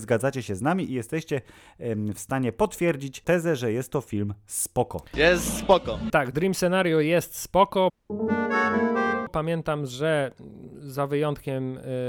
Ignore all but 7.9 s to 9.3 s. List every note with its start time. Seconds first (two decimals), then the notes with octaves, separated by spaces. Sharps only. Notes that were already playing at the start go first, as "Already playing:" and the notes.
8.10 G#3
8.19 A3
8.28 G#3 A#3 D4
8.50 F#4 A4 C#5
8.63 A3
8.72 G#3 A#3 E4
8.95 G4 C5
9.06 G#3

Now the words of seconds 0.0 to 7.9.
zgadzacie się z nami i jesteście w stanie potwierdzić tezę, że jest to film spoko. Jest spoko. Tak, Dream Scenario jest spoko.